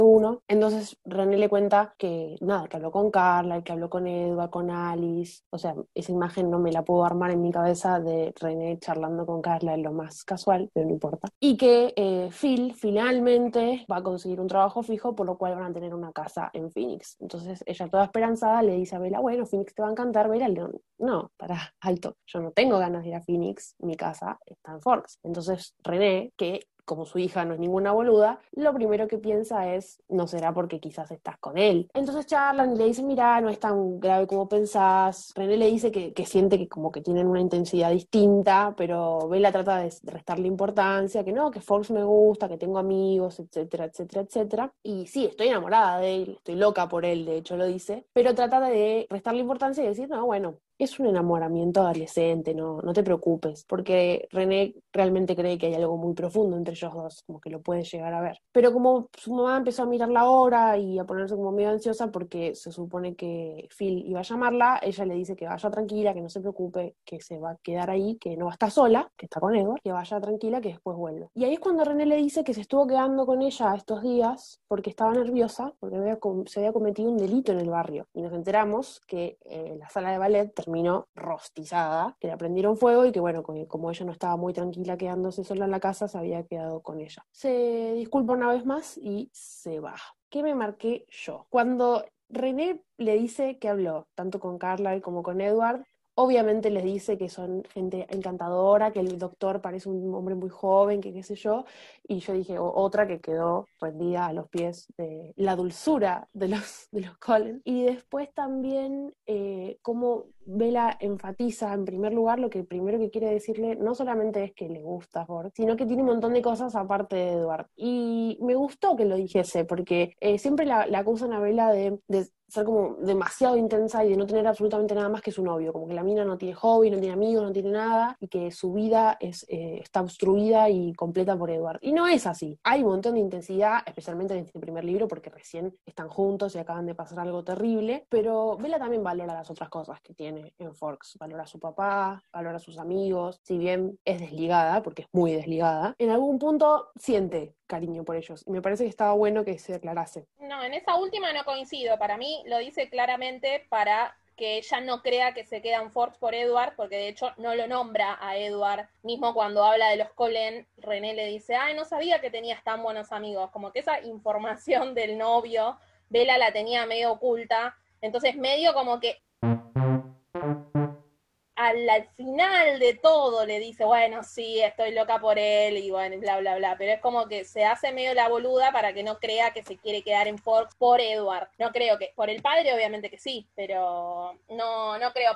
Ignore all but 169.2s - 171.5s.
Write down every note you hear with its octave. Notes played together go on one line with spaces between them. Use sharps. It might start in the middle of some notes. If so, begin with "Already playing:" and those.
A#2
C3
F3
D3
D3